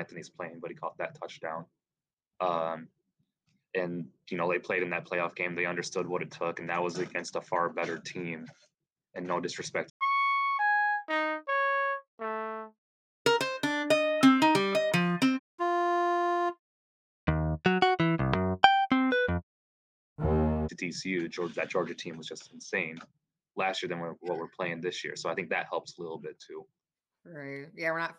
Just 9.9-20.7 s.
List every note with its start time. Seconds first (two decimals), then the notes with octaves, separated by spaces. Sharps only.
10.02 C#6
10.59 G#5
11.09 D#4
11.48 C#5
12.20 A3
13.26 A#4
13.41 C5
13.63 D4
13.90 D#5
14.23 C4
14.42 D#4
14.55 G3
14.75 D#5
14.94 F3
15.22 C4
15.60 F4
17.28 D#2
17.66 F#3
17.82 F#4
18.00 E3
18.19 C2
18.35 F#2
18.64 G5
18.92 C4
19.12 B4
19.28 F2
20.21 D#2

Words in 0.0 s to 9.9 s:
Anthony's playing, but he caught that touchdown. Um, and you know they played in that playoff game. They understood what it took, and that was against a far better team. And no disrespect